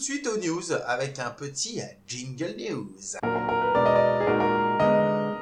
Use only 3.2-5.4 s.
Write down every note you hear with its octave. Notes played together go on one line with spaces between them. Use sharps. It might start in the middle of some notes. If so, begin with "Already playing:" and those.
A#2 F#3 A#3 D4 A#4
A#4
A#4
B4
B2 G#3 D4 F#4 D5
D#5
D5
G#4
A#2 G#3 D#4 F#4 A#4
A#4
D3 G#3 B3 D#5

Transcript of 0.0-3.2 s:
de suite aux news avec un petit jingle news.